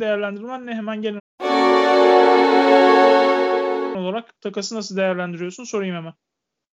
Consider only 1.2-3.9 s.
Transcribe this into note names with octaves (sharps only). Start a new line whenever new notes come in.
A#3 C#4 F#4 A4 D5
C#5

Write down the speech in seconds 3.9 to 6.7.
olarak takası nasıl değerlendiriyorsun? Sorayım hemen.